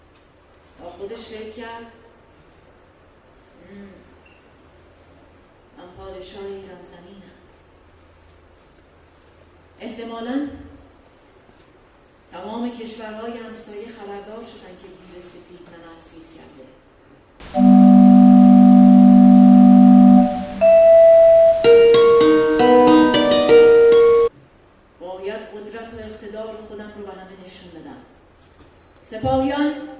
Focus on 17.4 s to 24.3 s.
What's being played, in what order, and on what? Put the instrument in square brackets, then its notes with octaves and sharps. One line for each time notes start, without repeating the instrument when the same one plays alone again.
[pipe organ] G3 B3
[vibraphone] E5
[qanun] A#4
C#6
D#4
B3
D#4
D5
D#5
A#4
C#6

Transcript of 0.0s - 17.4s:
با خودش فکر کرد من پادشاه ایران زمینم. احتمالاً تمام کشورهای همسایه خبردار شدن که دیو سپید من اسیر کرده